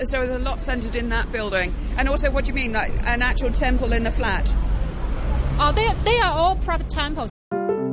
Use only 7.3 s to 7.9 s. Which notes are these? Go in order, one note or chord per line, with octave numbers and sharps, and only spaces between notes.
G3 F4
A4
C3